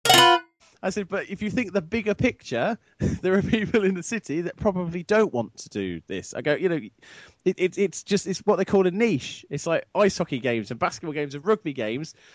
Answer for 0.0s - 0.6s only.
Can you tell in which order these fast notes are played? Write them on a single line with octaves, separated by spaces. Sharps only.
A#4 F#5 F4 B4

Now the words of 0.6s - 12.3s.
I said, but if you think the bigger picture, there are people in the city that probably don't want to do this. I go, you know, it, it, it's just it's what they call a niche. It's like ice hockey games and basketball games and rugby games.